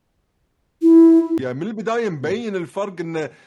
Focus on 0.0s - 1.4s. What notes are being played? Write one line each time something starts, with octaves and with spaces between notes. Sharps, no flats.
E4